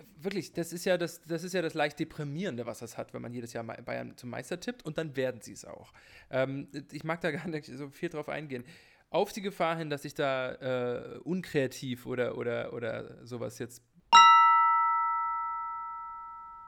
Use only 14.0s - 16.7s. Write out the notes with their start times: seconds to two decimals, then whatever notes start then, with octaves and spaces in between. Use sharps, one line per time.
14.13 A#5 E6 B6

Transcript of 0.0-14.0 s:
wirklich, das ist ja das, das ist ja das leicht deprimierende, was das hat, wenn man jedes Jahr Bayern zum Meister tippt und dann werden sie es auch. Ähm, ich mag da gar nicht so viel drauf eingehen auf die Gefahr hin, dass ich da äh, unkreativ oder, oder, oder sowas jetzt